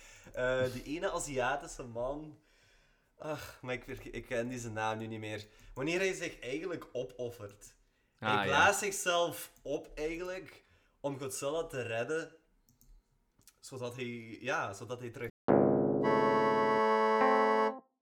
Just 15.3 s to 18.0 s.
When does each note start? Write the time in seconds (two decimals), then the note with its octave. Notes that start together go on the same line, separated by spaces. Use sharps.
15.48 G#1 C#2
16.03 A3 C#5 B5
17.21 C4